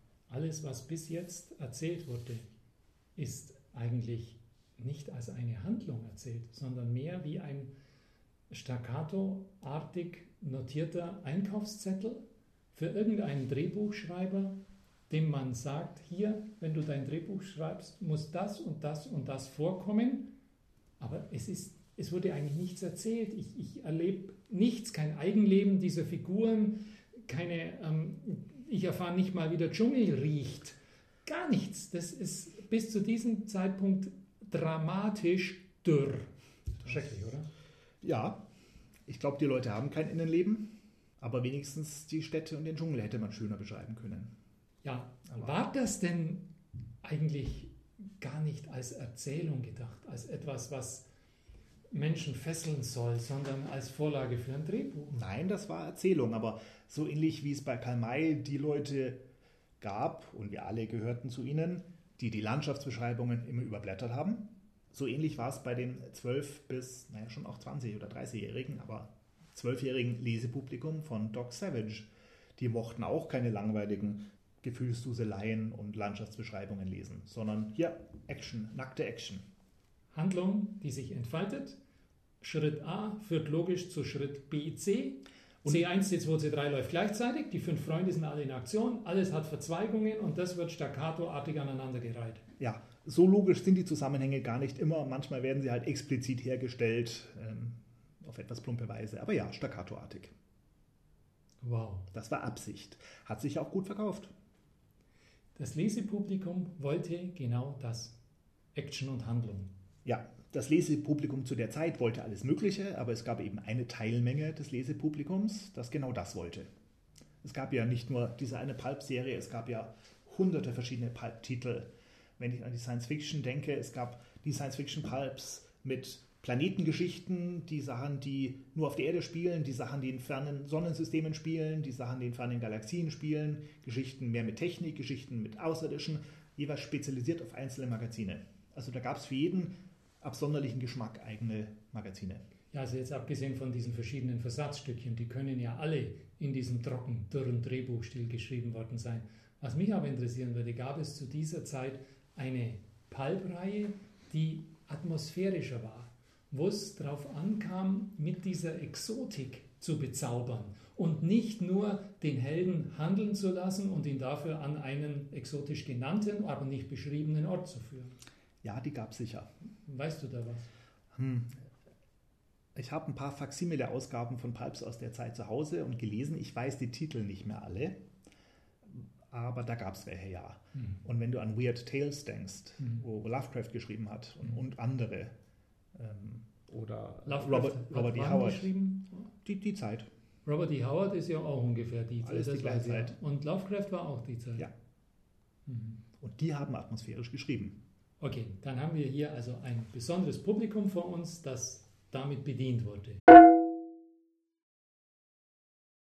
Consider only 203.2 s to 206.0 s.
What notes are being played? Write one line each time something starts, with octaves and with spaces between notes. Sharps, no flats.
E4 B4 F5